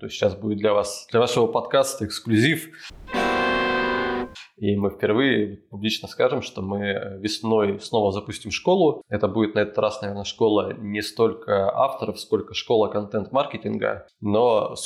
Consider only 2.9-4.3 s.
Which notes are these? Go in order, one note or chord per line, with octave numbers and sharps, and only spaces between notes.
G3 A#3 B3 E4 F#4 G4 C5